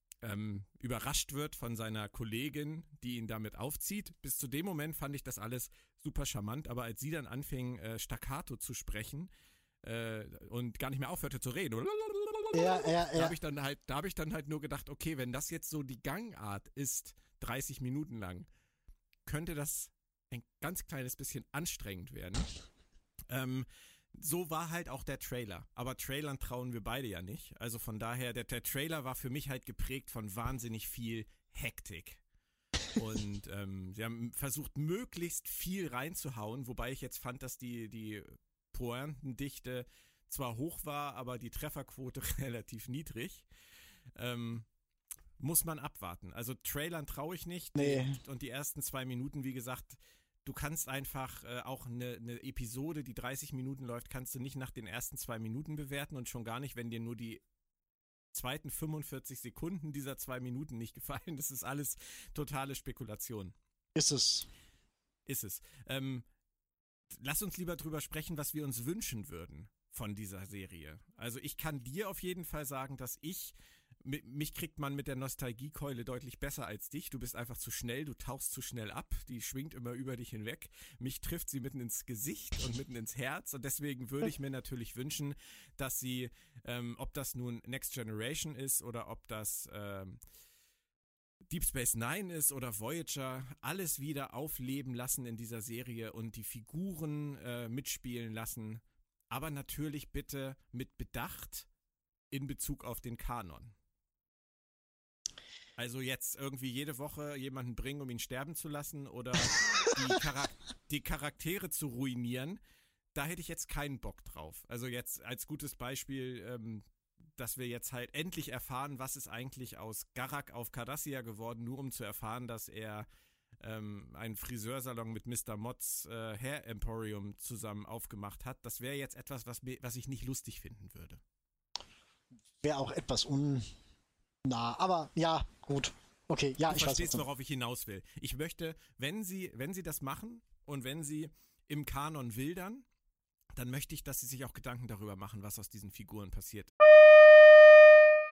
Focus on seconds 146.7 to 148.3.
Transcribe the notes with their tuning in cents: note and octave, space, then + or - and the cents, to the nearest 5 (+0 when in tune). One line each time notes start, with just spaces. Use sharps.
D#5 -30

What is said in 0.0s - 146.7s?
ähm, überrascht wird von seiner Kollegin, die ihn damit aufzieht. Bis zu dem Moment fand ich das alles super charmant, aber als sie dann anfing, äh, staccato zu sprechen äh, und gar nicht mehr aufhörte zu reden, ja, ja, ja. da habe ich dann halt, da habe ich dann halt nur gedacht, okay, wenn das jetzt so die Gangart ist, 30 Minuten lang, könnte das ein ganz kleines bisschen anstrengend werden. Ähm, so war halt auch der Trailer. Aber Trailern trauen wir beide ja nicht. Also von daher, der, der Trailer war für mich halt geprägt von wahnsinnig viel Hektik. Und ähm, sie haben versucht, möglichst viel reinzuhauen, wobei ich jetzt fand, dass die, die Pointendichte zwar hoch war, aber die Trefferquote relativ niedrig. Ähm, muss man abwarten. Also Trailern traue ich nicht. Nee. Und die ersten zwei Minuten, wie gesagt, du kannst einfach äh, auch eine, eine Episode, die 30 Minuten läuft, kannst du nicht nach den ersten zwei Minuten bewerten und schon gar nicht, wenn dir nur die zweiten 45 Sekunden dieser zwei Minuten nicht gefallen. Das ist alles totale Spekulation. Ist es. Ist es. Ähm, lass uns lieber drüber sprechen, was wir uns wünschen würden von dieser Serie. Also ich kann dir auf jeden Fall sagen, dass ich mich kriegt man mit der Nostalgiekeule deutlich besser als dich. Du bist einfach zu schnell, du tauchst zu schnell ab, die schwingt immer über dich hinweg. Mich trifft sie mitten ins Gesicht und mitten ins Herz und deswegen würde ich mir natürlich wünschen, dass sie, ähm, ob das nun Next Generation ist oder ob das ähm, Deep Space Nine ist oder Voyager, alles wieder aufleben lassen in dieser Serie und die Figuren äh, mitspielen lassen. Aber natürlich bitte mit Bedacht in Bezug auf den Kanon. Also jetzt irgendwie jede Woche jemanden bringen, um ihn sterben zu lassen oder die, Charak die Charaktere zu ruinieren, da hätte ich jetzt keinen Bock drauf. Also jetzt als gutes Beispiel, ähm, dass wir jetzt halt endlich erfahren, was ist eigentlich aus Garak auf Cardassia geworden, nur um zu erfahren, dass er ähm, einen Friseursalon mit Mr. Motts äh, Hair Emporium zusammen aufgemacht hat. Das wäre jetzt etwas, was, mir, was ich nicht lustig finden würde. Wäre auch etwas un nah. Aber ja, gut. Okay, ja, du ich verstehst, weiß, worauf ich hinaus will. Ich möchte, wenn sie, wenn sie das machen und wenn sie im Kanon wildern, dann möchte ich, dass sie sich auch Gedanken darüber machen, was aus diesen Figuren passiert